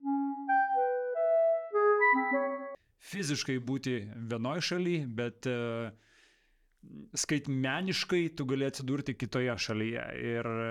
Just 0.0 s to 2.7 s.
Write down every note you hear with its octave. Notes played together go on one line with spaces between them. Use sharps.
C#4
G5
B4
E5
G#4
B5
C4
C#5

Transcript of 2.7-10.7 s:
fiziškai būti vienoje šalyje, bet e, skaitmeniškai tu gali atsidurti kitoje šalyje ir